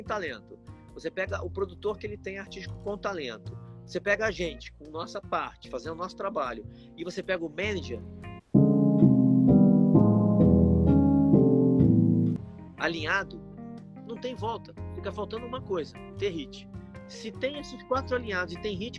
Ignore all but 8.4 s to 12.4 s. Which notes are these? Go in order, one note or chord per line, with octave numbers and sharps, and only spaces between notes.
D3 F3 G#3 C#4
C3 F3 G#3
D#3 G3 B3
A2 F3 G#3
E2 B2 G3
D#3 G#3 C#4
C3 F3 A3 D4 G4
A2 E3 G3 B3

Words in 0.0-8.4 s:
talento, você pega o produtor que ele tem artístico com talento, você pega a gente com nossa parte, fazendo o nosso trabalho, e você pega o manager